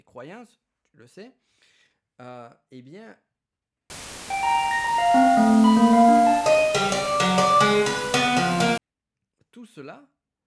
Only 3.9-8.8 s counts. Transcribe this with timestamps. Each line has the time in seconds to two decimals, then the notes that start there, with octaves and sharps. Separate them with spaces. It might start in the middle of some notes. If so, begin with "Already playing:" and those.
4.30 G5
4.43 A#5
4.71 A#6
4.84 A#5
4.98 F5
5.14 C4
5.37 A3
5.64 B5
5.76 A#3
5.93 F5
6.08 D4
6.27 A5
6.46 D#5
6.75 G3
6.92 D5
7.20 F#3
7.38 D5
7.60 G#3
7.86 B4
8.14 B3
8.37 F3
8.60 A#3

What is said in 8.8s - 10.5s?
tout cela,